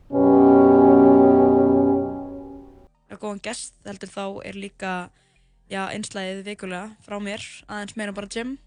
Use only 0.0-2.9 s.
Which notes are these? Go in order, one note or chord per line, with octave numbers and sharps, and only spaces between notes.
F#2 B2 B3 C#4 G4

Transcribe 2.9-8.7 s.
að góðan gest heldur þá er líka já, einslæðið vikulega frá mér aðeins meira bara gym.